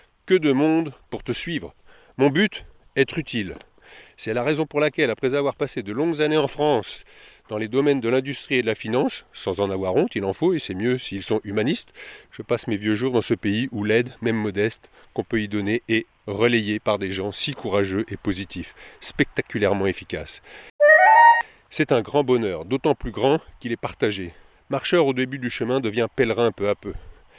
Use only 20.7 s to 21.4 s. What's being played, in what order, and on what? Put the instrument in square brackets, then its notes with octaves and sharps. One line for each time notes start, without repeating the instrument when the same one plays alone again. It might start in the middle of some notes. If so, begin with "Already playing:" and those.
[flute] D5
D#5
F#5
A5
A#5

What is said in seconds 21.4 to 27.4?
C'est un grand bonheur, d'autant plus grand qu'il est partagé. Marcheur au début du chemin devient pèlerin peu à peu.